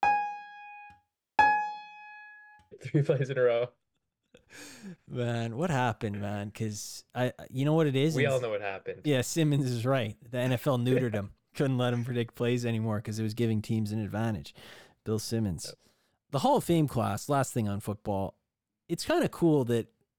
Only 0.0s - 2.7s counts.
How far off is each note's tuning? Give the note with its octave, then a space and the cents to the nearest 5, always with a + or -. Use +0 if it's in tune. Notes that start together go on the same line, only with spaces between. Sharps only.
G#5 -10
G#5 +20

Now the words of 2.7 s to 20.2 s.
three plays in a row. man, what happened, man? Because I, you know what it is. We all know what happened. Yeah, Simmons is right. The NFL neutered him. Couldn't let him predict plays anymore because it was giving teams an advantage. Bill Simmons. The Hall of Fame class, last thing on football, it's kind of cool that